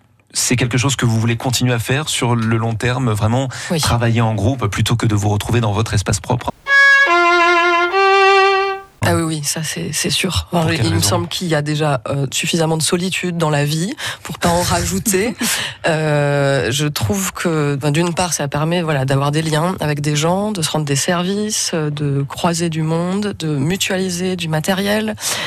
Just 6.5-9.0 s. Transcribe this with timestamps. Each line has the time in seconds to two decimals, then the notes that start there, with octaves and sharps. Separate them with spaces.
6.68 C#5
7.09 F4
7.92 G4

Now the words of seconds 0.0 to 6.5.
c'est quelque chose que vous voulez continuer à faire sur le long terme, vraiment travailler en groupe plutôt que de vous retrouver dans votre espace propre.